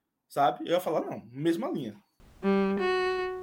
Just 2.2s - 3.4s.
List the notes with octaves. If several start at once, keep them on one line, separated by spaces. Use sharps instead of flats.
G3
F#4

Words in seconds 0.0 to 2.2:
sabe? Eu ia falar, não, mesma linha.